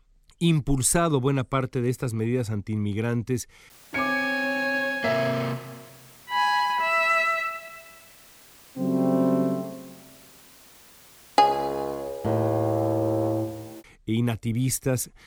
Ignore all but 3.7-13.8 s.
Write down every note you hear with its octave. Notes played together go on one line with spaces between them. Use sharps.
C4 C#5 G#5 D6 C#7
C3 A#3 E5
G#5 B5
E5
C#3 F#3 G3 A3 C4
C#2 G#4
D#2 A2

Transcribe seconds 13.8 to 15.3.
y nativistas